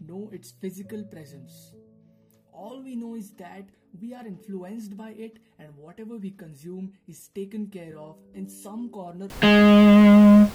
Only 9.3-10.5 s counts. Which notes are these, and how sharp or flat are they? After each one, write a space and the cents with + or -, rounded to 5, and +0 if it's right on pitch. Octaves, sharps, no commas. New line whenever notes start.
G#3 -5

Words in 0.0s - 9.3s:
know its physical presence. All we know is that we are influenced by it and whatever we consume is taken care of in some corner